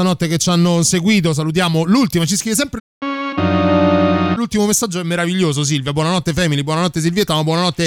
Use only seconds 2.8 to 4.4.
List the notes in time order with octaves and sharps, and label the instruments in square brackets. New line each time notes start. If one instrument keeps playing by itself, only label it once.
[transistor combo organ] C#4
[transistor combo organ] F#2 F3 D#4 [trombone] D4